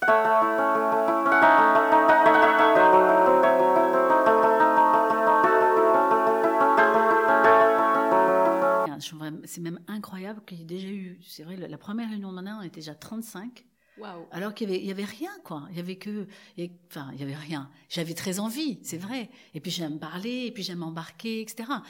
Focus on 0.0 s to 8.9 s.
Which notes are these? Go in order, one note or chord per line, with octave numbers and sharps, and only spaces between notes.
F#5
A3 C#5 E5
A3
E4
C#4
A3
A3
E4
C#4
F#5
D#4 C#5 E5
A3
A3
D#4
D#4 D#5 F#5
A3 C#5 E5
F#5
A3 C#5 E5
D#4 C#5 E5
F#3 C5 D#5
F#3
E4
C4
F#3 C#5 E5
F#3
E4
C4
D#4
A3
A3
D#4
D#4
A3
A3
D#4
A3 F#4 A4
A3
E4
C#4
A3
A3
E4
C#4
A3 G#4 C5
A3
E4
C#4
A3 A4 C#5
A3
E4
C#4
F#3
F#3
E4
C#4